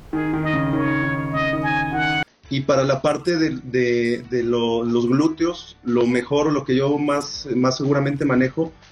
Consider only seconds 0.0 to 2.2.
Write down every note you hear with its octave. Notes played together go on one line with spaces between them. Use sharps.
D#3 G#4
D#3
D#5
C#3
D#3 C#5
D#3
C#3 D#5
D#3
G#5
D#3 F#5